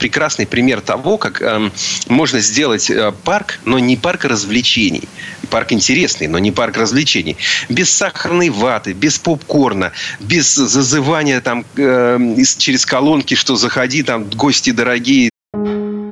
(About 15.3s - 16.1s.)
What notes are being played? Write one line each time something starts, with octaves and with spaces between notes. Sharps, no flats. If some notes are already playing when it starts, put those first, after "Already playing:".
G#3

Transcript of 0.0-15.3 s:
прекрасный пример того, как эм, можно сделать э, парк, но не парк развлечений. Парк интересный, но не парк развлечений. Без сахарной ваты, без попкорна, без зазывания там э, через колонки, что заходи, там гости дорогие,